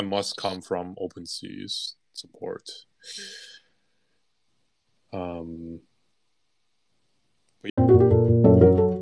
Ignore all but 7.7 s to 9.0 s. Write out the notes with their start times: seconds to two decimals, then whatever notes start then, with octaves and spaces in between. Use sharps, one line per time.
7.77 A#2 C4
7.89 F#4
7.94 A#2
8.00 G4
8.10 A#2 A4
8.28 A#2
8.44 F#2 A4
8.61 F#3 A#4
8.78 A4